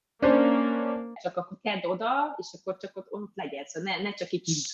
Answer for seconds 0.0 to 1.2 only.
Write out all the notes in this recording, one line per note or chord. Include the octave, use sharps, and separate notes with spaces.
A#3 C#4 D4 C5